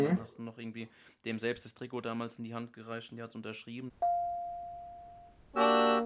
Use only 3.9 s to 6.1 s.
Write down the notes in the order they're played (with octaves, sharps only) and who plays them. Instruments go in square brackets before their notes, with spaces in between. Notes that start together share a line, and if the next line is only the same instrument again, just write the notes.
[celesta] F5
[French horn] A#3 [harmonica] D4 [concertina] F#4 G4 E6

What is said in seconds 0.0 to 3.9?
dann hast du noch irgendwie dem selbst das Trikot damals in die Hand gereicht und die hat es unterschrieben.